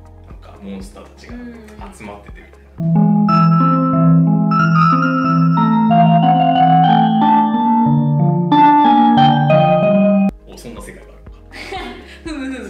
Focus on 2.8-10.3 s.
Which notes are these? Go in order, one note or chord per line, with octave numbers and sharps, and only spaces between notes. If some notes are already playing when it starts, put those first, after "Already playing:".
Already playing: E3
G#3
E3 E6
C4
E3
G#3
E6
E3 F6
D#6
E6
C4
F6
E3 E6
A3 A#5
E3 F5
F5
C4 F#5
F5
E3 F#5
G5
A3 G#5
D4 A5
A#3
D3
F3
D4 A5
A#3 G#5
D3 G5
F3 D#5
G3 D#5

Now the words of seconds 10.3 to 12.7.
な、おそんな世界がふむふむ。